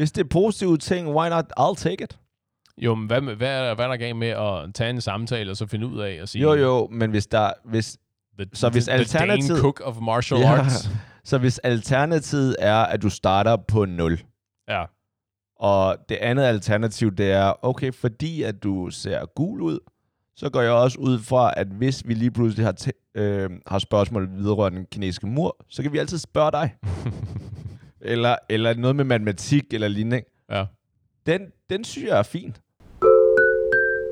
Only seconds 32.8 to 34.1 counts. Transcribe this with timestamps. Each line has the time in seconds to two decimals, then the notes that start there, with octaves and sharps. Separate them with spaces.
33.02 F#4 A4 C5 E6
33.37 F#6
33.72 G6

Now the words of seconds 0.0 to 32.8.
Hvis det er positive ting, why not? I'll take it. Jo, men hvad, hvad, er, hvad er der galt med at tage en samtale og så finde ud af at sige... Jo, jo, men hvis der... Hvis, The, Så hvis the, the Dane Cook of martial Ja. arts. så hvis alternativet er, at du starter på 0, Ja. og det andet alternativ, det er, okay, fordi at du ser gul ud, så går jeg også ud fra, at hvis vi lige pludselig har, øh, har spørgsmål vedrørende den kinesiske mur, så kan vi altid spørge dig. eller, eller noget med matematik eller lignende. ja. Den, den synes jeg er fin.